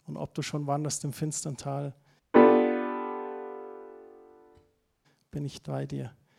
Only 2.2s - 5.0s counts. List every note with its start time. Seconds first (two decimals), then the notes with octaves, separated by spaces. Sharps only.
2.34 B3 D4 F4 G4 A4 B4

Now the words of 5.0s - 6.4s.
bin ich bei dir.